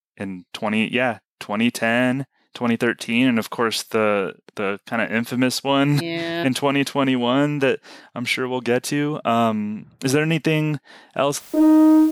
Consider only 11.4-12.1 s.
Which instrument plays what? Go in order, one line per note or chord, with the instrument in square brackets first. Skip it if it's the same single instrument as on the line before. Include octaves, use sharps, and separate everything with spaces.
[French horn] D#4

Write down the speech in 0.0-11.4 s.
In 20, yeah, 2010, 2013, and of course the, the kind of infamous one Yeah. in 2021 that I'm sure we'll get to. Um, is there anything else?